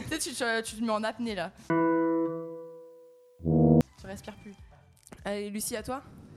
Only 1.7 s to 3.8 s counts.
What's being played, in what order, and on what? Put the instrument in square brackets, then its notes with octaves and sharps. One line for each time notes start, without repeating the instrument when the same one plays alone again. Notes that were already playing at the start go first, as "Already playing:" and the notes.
Already playing: [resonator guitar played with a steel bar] E3
[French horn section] E2 D#3 A#3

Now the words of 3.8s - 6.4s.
Tu respires plus. Allez, Lucie, à toi.